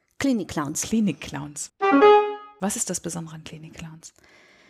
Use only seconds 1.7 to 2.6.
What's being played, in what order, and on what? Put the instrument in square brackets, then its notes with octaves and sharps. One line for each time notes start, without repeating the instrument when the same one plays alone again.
[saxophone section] G4
C#4
G#4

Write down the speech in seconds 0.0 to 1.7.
Klinikclowns. Klinikclowns.